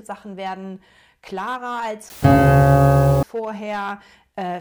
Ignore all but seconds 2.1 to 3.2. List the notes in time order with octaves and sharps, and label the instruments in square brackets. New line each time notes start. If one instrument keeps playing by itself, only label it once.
[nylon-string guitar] D2 C#3